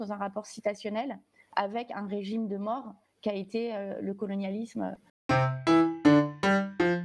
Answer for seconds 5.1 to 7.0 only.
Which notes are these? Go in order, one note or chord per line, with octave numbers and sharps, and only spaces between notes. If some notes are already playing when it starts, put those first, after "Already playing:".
C3 C4
E3 E4
D3 D4
G3
F3